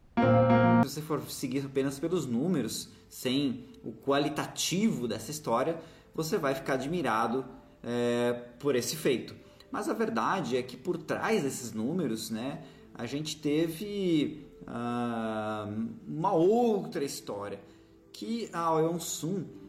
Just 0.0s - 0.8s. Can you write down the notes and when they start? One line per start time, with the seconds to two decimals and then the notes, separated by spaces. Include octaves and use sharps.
0.17 A#3
0.22 A#2 C4
0.50 A#3
0.64 F3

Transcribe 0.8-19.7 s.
você for seguir apenas pelos números, sem o qualitativo dessa história, você vai ficar admirado é, por esse feito. Mas a verdade é que por trás desses números, né, a gente teve uh, uma outra história que a Oyeon Sun,